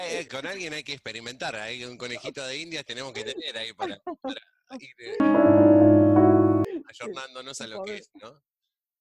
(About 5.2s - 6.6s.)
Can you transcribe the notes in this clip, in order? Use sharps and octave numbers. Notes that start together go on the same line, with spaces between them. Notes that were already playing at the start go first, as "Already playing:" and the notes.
Already playing: G#3 C#4 D#4
D4 E4
G#2
D#4 F4
G#2 D#4 F4
G#3 E4 F#4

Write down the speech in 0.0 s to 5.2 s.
con alguien hay que experimentar. Hay un conejito de indias tenemos que tener ahí para, ir